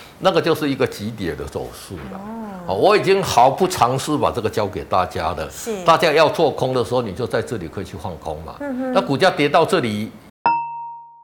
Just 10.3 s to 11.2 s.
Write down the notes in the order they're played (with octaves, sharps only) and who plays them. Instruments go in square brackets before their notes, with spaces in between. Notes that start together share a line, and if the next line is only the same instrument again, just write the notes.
[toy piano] A#5